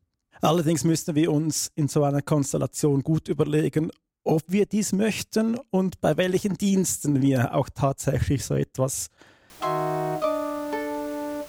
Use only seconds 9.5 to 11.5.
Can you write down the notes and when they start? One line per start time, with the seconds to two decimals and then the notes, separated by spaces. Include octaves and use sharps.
9.62 D#3 D#4 F#4 E5 G#5 C6
10.22 D4 D#5 D6
10.73 A4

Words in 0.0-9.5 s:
Allerdings müssten wir uns in so einer Konstellation gut überlegen, ob wir dies möchten und bei welchen Diensten wir auch tatsächlich so etwas